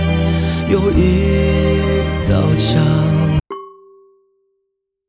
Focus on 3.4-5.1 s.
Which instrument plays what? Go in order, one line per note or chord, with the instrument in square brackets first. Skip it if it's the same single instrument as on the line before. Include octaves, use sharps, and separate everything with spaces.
[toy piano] G4 C#6